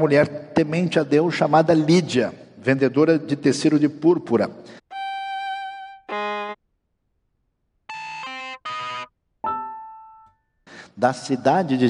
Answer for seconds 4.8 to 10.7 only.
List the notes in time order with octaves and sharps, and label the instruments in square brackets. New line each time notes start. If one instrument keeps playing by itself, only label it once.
[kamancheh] G5
G#3
[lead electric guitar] D#3 A5
C5 G5
B3 D#5
[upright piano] A5 E6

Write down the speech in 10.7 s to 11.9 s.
da cidade de